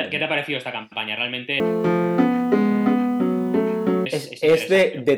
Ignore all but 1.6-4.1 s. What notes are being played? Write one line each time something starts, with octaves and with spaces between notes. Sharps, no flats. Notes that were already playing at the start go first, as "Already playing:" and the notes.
Already playing: F3 A3
F3
B3
G#3
B3
F#3
A3
F#3